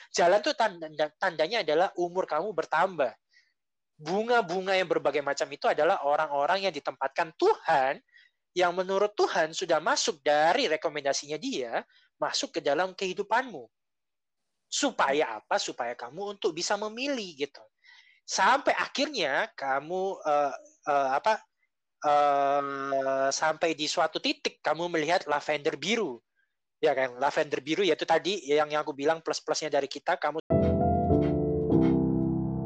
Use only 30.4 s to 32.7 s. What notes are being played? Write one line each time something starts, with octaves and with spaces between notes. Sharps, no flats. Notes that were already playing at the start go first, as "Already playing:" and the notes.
F1 E2 D3 G3 E5
F5
D2 D3 F3 A3 E5
C2 C3 E3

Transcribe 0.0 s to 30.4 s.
Jalan tuh tanda, tandanya adalah umur kamu bertambah. Bunga-bunga yang berbagai macam itu adalah orang-orang yang ditempatkan Tuhan yang menurut Tuhan sudah masuk dari rekomendasinya dia masuk ke dalam kehidupanmu Supaya apa? Supaya kamu untuk bisa memilih gitu. Sampai akhirnya kamu uh, uh, apa? Uh, sampai di suatu titik kamu melihat lavender biru ya kan lavender biru yaitu tadi yang yang aku bilang plus plusnya dari kita kamu